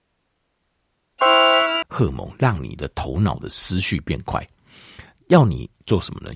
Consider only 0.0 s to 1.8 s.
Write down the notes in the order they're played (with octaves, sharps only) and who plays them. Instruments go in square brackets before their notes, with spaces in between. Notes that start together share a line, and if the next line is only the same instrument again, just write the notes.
[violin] E4 F6 [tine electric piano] C5 G5 C6 [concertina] E5 C#6 F#6